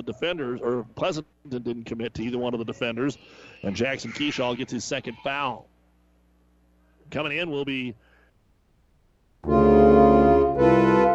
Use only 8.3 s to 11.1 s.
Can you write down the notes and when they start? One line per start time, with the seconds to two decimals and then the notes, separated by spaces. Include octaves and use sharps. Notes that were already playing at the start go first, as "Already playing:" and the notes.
9.46 D2 C#3 F4
10.57 C2 F4 A4 B4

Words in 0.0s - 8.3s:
defenders, or Pleasanton didn't commit to either one of the defenders. And Jackson Keyshaw gets his second foul. Coming in will be